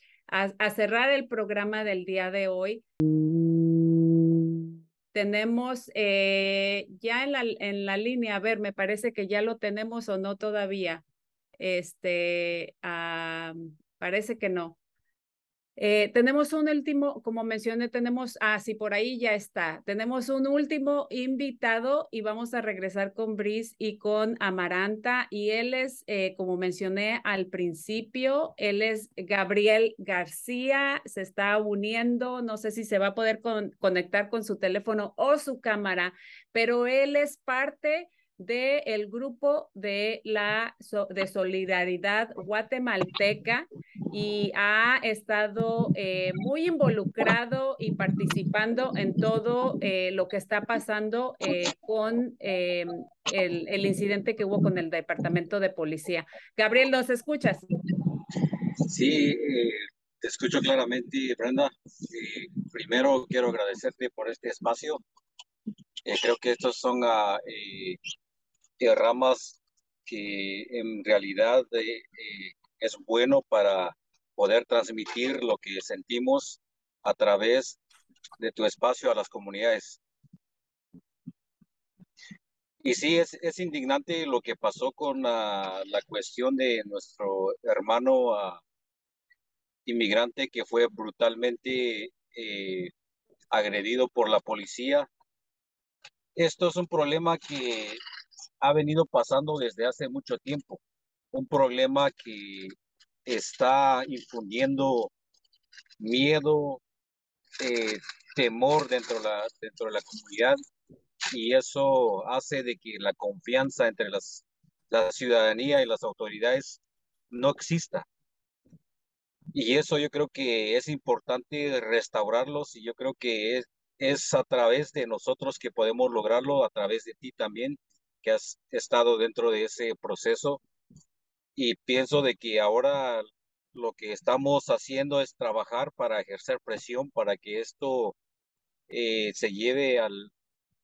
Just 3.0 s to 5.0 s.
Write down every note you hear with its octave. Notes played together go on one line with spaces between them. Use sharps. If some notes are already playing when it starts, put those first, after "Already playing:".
Already playing: D#3
E3